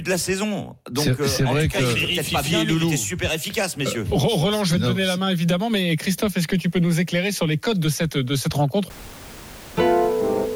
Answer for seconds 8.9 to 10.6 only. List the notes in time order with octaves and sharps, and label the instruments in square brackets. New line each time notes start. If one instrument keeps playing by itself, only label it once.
[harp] A3 B3 B4 [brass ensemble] F4
[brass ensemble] C2 G#2 C3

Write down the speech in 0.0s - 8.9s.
de la saison. Donc, C'est- euh, vrai tout cas, que- il pas bien, il était super efficace, messieurs. Ro- Roland, je vais te Non. donner la main évidemment, mais Christophe, est-ce que tu peux nous éclairer sur les codes de cette, de cette rencontre?